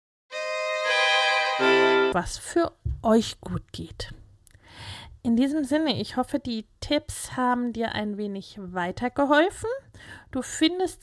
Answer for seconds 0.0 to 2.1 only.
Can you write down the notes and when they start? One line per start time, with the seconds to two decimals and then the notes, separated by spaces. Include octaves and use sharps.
0.32 C5 D#5
0.85 B4 G5 G#6
1.59 C3 E4 A4 F6